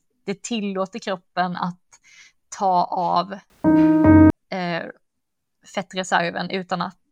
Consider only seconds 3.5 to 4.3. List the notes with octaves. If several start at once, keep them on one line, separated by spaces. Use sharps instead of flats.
E3 D#4
F#1 D#4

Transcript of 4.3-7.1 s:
eh, fettreserven utan att